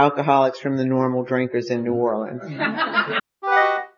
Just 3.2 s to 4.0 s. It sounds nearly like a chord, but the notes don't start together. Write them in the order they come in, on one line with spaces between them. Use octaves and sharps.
G4 B4 F#5 D#5 F#4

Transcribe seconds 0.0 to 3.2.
alcoholics from the normal drinkers in New Orleans.